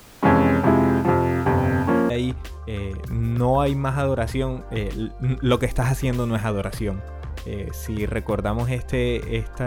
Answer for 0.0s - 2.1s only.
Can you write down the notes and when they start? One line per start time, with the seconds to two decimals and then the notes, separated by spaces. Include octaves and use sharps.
0.23 F2 C3 E3 G#3 C#4
0.63 F2 C3 F3 G#3 E4
1.05 F2 C3 F3
1.45 G1 F2 C3
1.87 F3 A#3 C#4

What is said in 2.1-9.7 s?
ahí eh, no hay más adoración, eh, lo que estás haciendo no es adoración. si recordamos este,